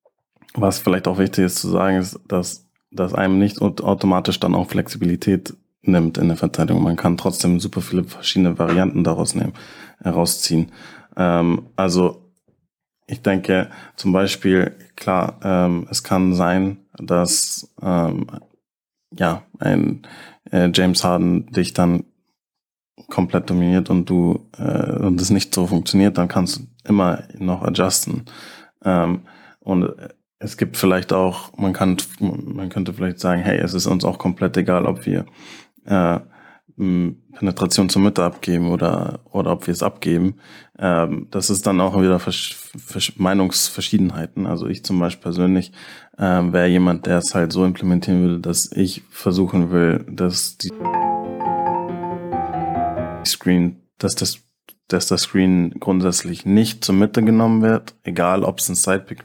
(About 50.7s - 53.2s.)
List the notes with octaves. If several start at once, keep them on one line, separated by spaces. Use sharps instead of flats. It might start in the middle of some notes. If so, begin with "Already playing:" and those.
Already playing: A3
F3
A#5
A5
A3 G#5
C4
A5
F3 G#5
G#5
F3 A5
A#5
F3
A5
F3
E2 G5
E3 F#5
G5
F#5
E2 F5
E2 D#5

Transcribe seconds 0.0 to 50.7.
was vielleicht auch wichtig ist zu sagen, ist, dass, dass einem nicht automatisch dann auch Flexibilität nimmt in der Verteidigung. Man kann trotzdem super viele verschiedene Varianten daraus nehmen, herausziehen. Ähm, also ich denke zum Beispiel, klar, ähm, es kann sein, dass ähm, ja ein äh, James Harden dich dann komplett dominiert und du äh, und es nicht so funktioniert, dann kannst du immer noch adjusten. Ähm, und es gibt vielleicht auch, man kann, man könnte vielleicht sagen, hey, es ist uns auch komplett egal, ob wir äh, Penetration zur Mitte abgeben oder oder ob wir es abgeben. Ähm, das ist dann auch wieder Versch Versch Meinungsverschiedenheiten. Also ich zum Beispiel persönlich ähm, wäre jemand, der es halt so implementieren würde, dass ich versuchen will, dass die